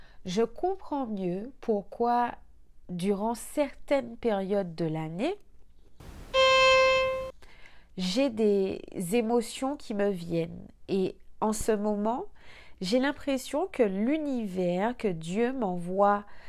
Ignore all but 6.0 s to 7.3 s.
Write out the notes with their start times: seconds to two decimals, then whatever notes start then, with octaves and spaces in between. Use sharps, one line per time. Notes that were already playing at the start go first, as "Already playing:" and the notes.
6.35 C5